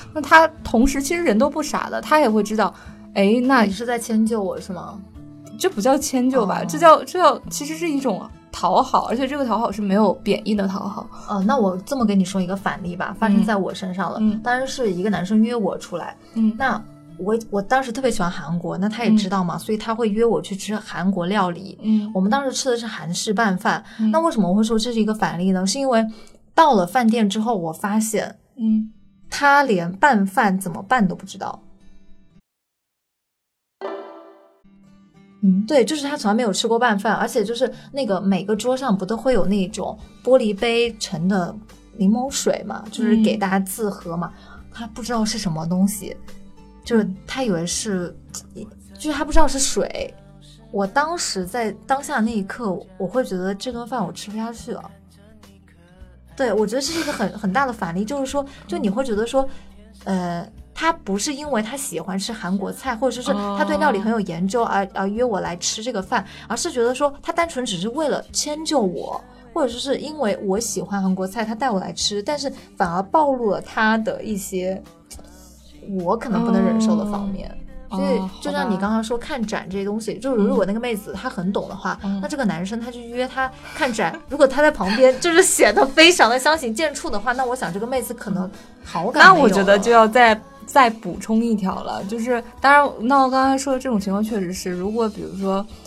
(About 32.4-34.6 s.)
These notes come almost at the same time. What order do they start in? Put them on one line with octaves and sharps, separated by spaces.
G4 D5 E4